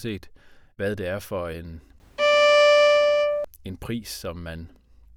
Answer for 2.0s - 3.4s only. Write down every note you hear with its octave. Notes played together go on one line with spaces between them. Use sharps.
D5